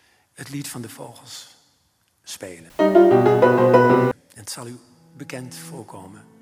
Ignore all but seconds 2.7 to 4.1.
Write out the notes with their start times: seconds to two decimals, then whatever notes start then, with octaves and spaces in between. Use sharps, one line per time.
2.79 G3 D#4
2.95 G3 F4
3.11 B2 G4
3.26 B2 G#4
3.42 B2 B4
3.58 B2 C5
3.73 B2 B4
3.89 C3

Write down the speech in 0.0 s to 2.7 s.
het lied van de vogels spelen.